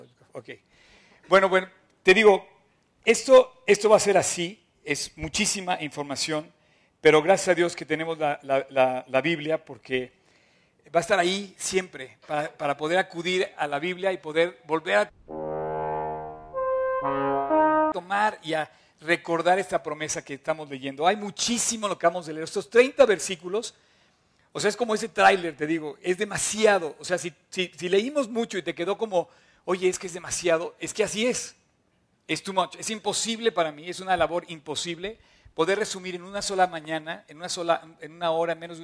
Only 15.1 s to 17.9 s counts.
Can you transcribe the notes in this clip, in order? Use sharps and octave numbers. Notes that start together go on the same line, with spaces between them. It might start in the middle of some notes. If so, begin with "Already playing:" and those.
D#2
C5
C#3
D#4